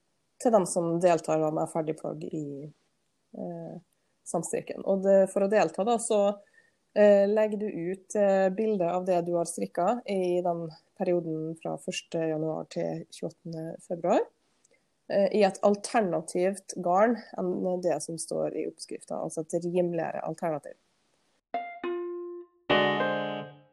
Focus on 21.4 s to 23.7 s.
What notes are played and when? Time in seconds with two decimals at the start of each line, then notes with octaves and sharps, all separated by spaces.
21.54 F5
21.84 F4
22.70 D3 G#3 F#4 D5 D#5
23.00 C5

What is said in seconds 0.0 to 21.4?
til dem som deltar med ferdigplagg i eh, samstrikken. Og det, for å delta, da, så legger du ut eh, bilde av det du har strikka i den perioden fra 1.1 til 28.2. Eh, I et alternativt garn enn det som står i oppskrifta, altså et rimeligere alternativ.